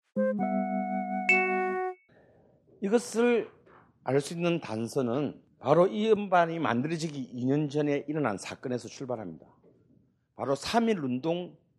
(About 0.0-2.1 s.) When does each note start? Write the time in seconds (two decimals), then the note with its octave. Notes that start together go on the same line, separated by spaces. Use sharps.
0.16 G#3 C5
0.39 G3 B3 E5 F#5
1.29 F#4 C#7 E7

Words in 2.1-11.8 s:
이것을 알 수 있는 단서는 바로 이 음반이 만들어지기 2년 전에 일어난 사건에서 출발합니다. 바로 3.1 운동